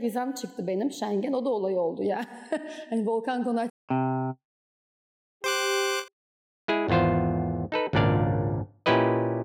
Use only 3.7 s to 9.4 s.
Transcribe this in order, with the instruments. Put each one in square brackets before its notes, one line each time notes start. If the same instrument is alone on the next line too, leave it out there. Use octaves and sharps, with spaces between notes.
[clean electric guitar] C3
[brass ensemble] G4 [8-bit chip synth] C5 D6 F#6
[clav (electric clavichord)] G#3 E4 G#4
G#1 E2 B3 F4 C5
D#4 A4 B4
G#1 C#2 A#2 D4 D5 F5
A#2 C#4 E4 G4 B4 D#5